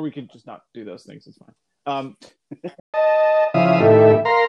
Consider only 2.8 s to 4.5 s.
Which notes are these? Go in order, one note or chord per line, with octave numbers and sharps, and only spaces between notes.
D#5 A5
C#3 F3 E4 E5 F5 D#6
A2 D#3 E4 G4 A4 E5
A#4 F5 A#5 C6